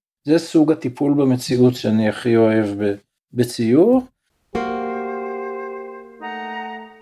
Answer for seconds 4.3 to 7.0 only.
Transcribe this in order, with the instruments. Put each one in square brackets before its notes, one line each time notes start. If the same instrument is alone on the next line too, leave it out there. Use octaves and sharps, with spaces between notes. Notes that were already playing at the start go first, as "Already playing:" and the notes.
[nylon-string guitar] A#3 F#4 [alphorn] G4 [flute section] C5
[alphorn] A3 [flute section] D#4 F#5 A#5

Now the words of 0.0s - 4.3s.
זה סוג הטיפול במציאות שאני הכי אוהב בציור,